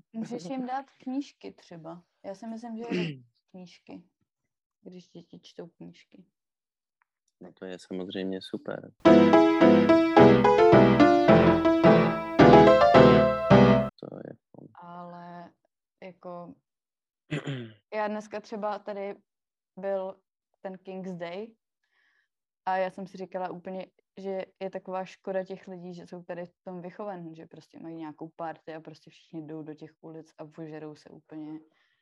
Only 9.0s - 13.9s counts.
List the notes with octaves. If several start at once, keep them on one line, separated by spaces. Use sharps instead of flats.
G#2 F3 B3 E4
E4 G#4
G#2 F3 B3 E4
E4
C2 C3 G#3 B3 E4 G#4
G#4 B4
F4 A4
C2 C3 G#3 B3 E4
D4 F4
F1 F2 E3 A3 E4
E4
E4
F1 F2 E3 A3 E4
D2 C3 E3 G#3 B3 D4 F4
E4 G#4
C5 E5
D5 F5
D2 C3 E3 G#3 B3 C5 E5
C2 C3 G#3 B3